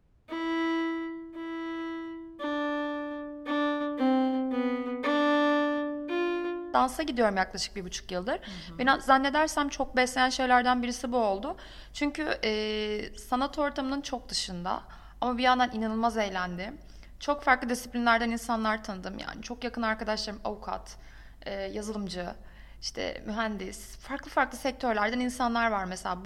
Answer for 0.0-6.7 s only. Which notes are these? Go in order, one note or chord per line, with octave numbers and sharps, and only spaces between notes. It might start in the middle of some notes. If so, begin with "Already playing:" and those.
E4
E4
D4
D4
C4
B3
D4
F4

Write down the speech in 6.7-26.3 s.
Dansa gidiyorum yaklaşık bir buçuk yıldır. Beni zannedersem çok besleyen şeylerden birisi bu oldu. Çünkü e, sanat ortamının çok dışında ama bir yandan inanılmaz eğlendim. Çok farklı disiplinlerden insanlar tanıdım yani. Çok yakın arkadaşlarım avukat, e, yazılımcı, işte mühendis, farklı farklı sektörlerden insanlar var mesela.